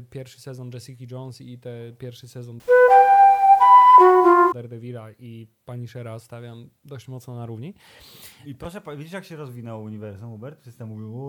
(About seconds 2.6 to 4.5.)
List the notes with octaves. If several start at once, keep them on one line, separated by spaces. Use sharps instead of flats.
B4
G5
B5
F#4
F4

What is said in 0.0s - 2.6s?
pierwszy sezon Jessica Jones i te pierwszy sezon